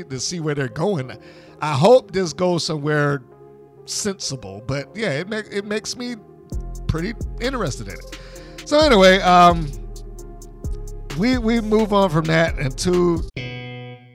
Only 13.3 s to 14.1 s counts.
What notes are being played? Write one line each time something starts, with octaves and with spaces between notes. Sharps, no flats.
B2